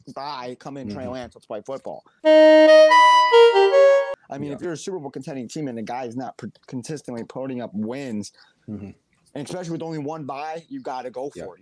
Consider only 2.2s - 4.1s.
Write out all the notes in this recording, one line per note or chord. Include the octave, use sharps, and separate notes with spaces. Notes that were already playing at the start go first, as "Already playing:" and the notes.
D#4
D#5
B5
A#4
G4
C#5